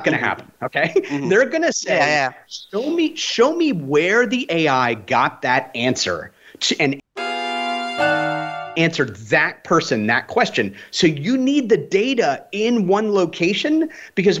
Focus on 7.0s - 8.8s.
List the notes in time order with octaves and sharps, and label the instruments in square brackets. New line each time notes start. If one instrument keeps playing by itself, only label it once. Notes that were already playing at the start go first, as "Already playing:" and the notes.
[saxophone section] B3 F4 G4 [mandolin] G#4 [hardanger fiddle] F5
[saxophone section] D#3 D#4 [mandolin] F#4 A5 F#6 [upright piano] D5 F#5 G5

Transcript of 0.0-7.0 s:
going to mm-hmm. happen. Okay? Mm-hmm. They're going to say, yeah, yeah. show me show me where the AI got that answer and